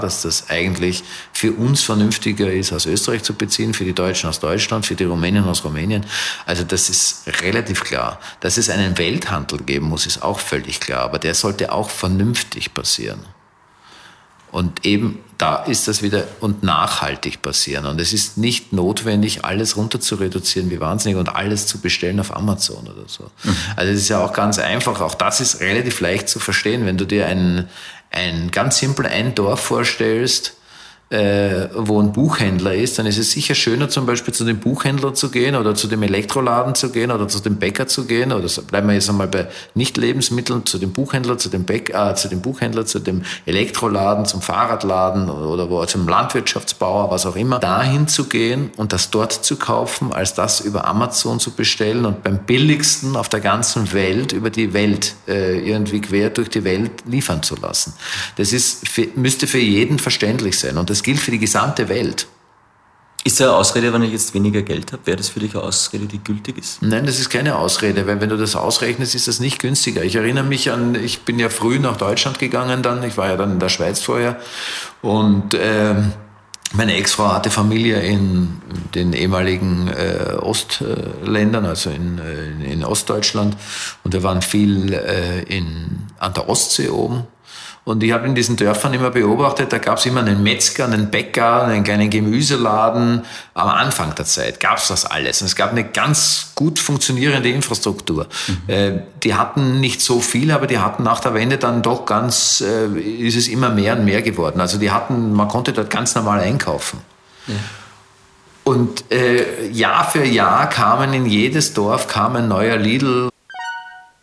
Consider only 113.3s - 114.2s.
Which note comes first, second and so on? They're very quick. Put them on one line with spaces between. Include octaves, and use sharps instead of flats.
G6 F#5 A#5 F#6